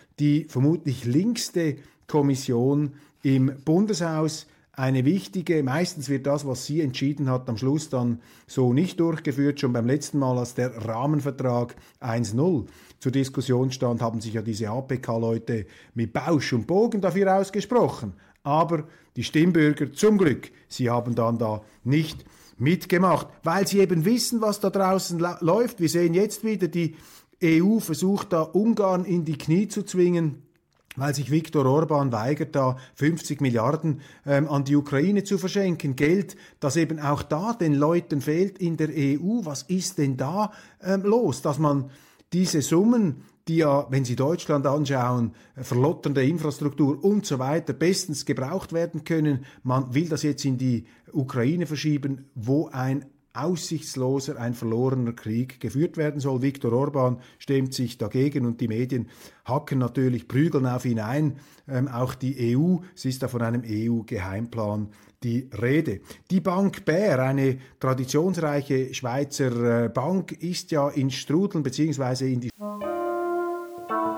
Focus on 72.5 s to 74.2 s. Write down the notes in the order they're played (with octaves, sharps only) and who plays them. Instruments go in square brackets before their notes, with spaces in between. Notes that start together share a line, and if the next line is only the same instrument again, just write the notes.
[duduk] G#3
[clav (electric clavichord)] D#4 D5 [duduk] F4
[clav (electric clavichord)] A3 F#5 A5 [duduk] E4